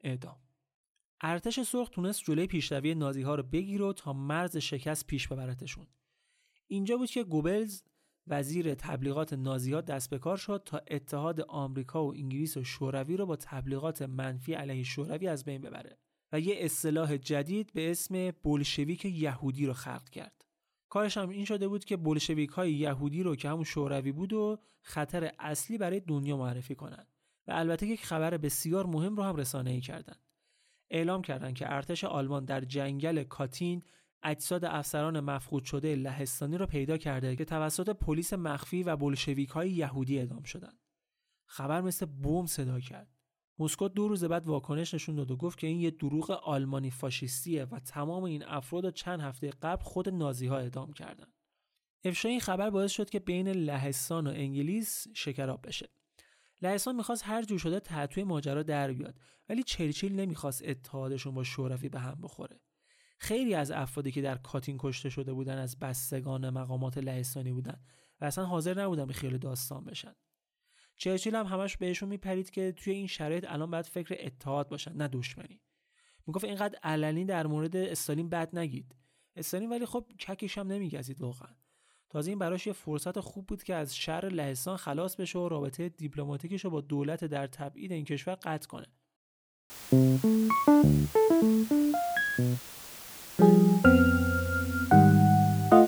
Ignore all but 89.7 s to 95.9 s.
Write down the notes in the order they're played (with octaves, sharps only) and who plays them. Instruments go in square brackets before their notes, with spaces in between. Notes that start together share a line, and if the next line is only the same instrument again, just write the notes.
[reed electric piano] C3
A3
C#6
D4
D2
A4
E4
A3
D4
F5
G#6
B2
[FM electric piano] F3 G3 G#4
F2 B3 C4 F6
G#2 D#3 G3 F#5
A3 F4 D#5 F#5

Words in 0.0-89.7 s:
اعدام. ارتش سرخ تونست جلوی پیشروی نازی ها رو بگیره و تا مرز شکست پیش ببرتشون. اینجا بود که گوبلز وزیر تبلیغات نازی ها دست به کار شد تا اتحاد آمریکا و انگلیس و شوروی رو با تبلیغات منفی علیه شوروی از بین ببره. و یه اصطلاح جدید به اسم بولشویک یهودی رو خلق کرد. کارش هم این شده بود که بولشویک های یهودی رو که همون شوروی بود و خطر اصلی برای دنیا معرفی کنند و البته یک خبر بسیار مهم رو هم رسانه ای کردند. اعلام کردند که ارتش آلمان در جنگل کاتین اجساد افسران مفقود شده لهستانی را پیدا کرده که توسط پلیس مخفی و بولشویک های یهودی اعدام شدند. خبر مثل بوم صدا کرد. مسکو دو روز بعد واکنش نشون داد و گفت که این یه دروغ آلمانی فاشیستیه و تمام این افراد چند هفته قبل خود نازی ها اعدام کردند. افشای این خبر باعث شد که بین لهستان و انگلیس شکراب بشه. لهستان می‌خواست هر جور شده تحتوی ماجرا در بیاد ولی چرچیل نمی‌خواست اتحادشون با شوروی به هم بخوره. خیلی از افرادی که در کاتین کشته شده بودن از بستگان مقامات لهستانی بودن و اصلا حاضر نبودن به خیلی داستان بشن. چرچیل هم همش بهشون میپرید که توی این شرایط الان باید فکر اتحاد باشن نه دشمنی می‌گفت اینقدر علنی در مورد استالین بد نگید استالین ولی خب ککش هم نمیگزید واقعا تازه این براش یه فرصت خوب بود که از شر لهستان خلاص بشه و رابطه دیپلماتیکش رو با دولت در تبعید این کشور قطع کنه.